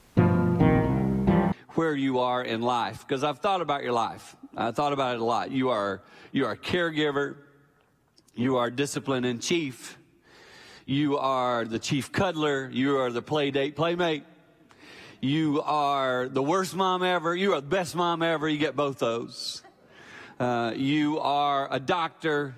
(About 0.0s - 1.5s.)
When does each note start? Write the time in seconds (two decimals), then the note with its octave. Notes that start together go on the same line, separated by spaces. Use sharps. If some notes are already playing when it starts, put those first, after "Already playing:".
0.17 G2 B2 F3 A3
0.59 F1 A#1 D#3 C4
0.84 C2
1.27 F#2 E3 F3 G3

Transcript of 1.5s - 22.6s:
where you are in life because I've thought about your life. I thought about it a lot. You are you are a caregiver. You are discipline in chief. You are the chief cuddler. You are the play date playmate. You are the worst mom ever. You are the best mom ever. You get both those. Uh, you are a doctor.